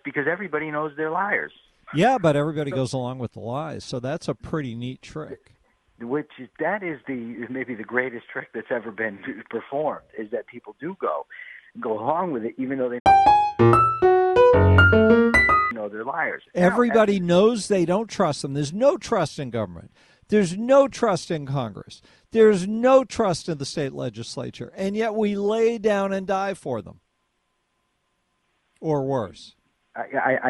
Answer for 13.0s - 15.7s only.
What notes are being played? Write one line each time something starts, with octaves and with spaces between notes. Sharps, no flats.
G5
G#5
A#2
E6
F#4
B4
F#1
F6
A3
A#3
B6
D#6